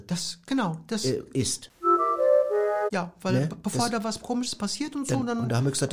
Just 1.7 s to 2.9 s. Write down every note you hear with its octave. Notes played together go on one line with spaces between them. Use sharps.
F4 G4 E6
A#4 E5 D6
C5 D5
G#4 B4 D#5